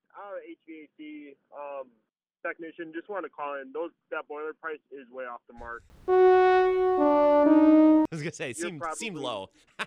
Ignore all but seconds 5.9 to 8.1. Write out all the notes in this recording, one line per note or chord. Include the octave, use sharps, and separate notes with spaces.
F#4
D4
D#4